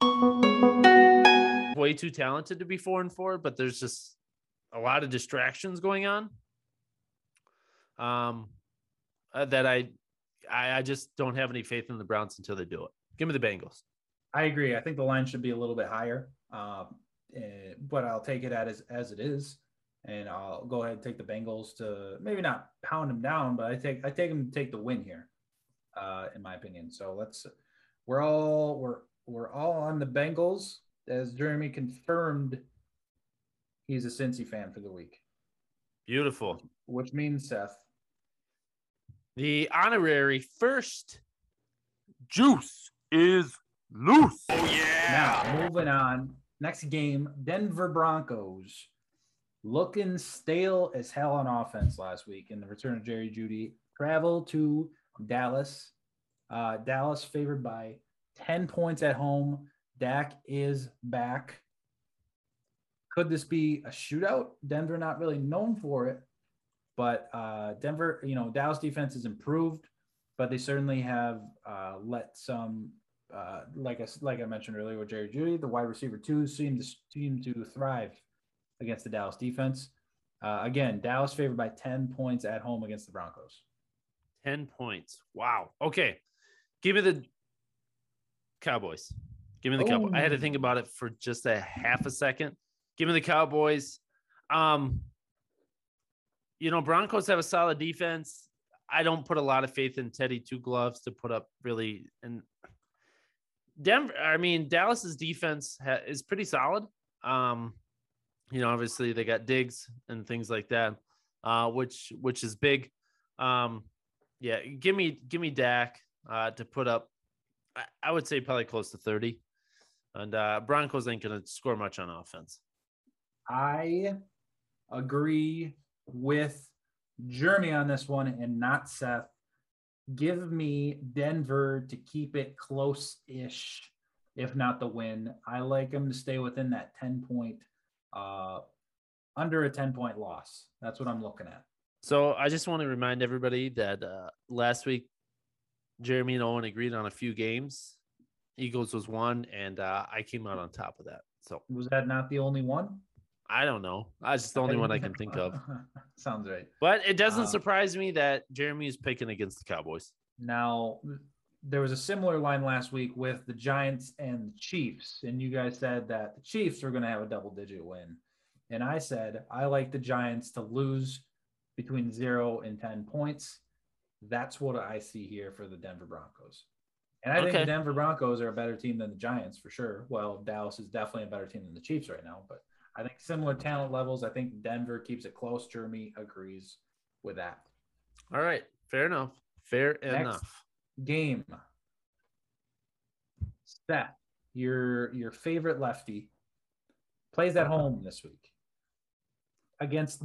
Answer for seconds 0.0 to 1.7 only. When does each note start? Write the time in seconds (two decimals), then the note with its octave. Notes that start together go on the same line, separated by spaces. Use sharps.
0.01 B3 C#6
0.22 B3
0.43 G#3 C#5
0.63 B3
0.84 F#4
1.25 G#5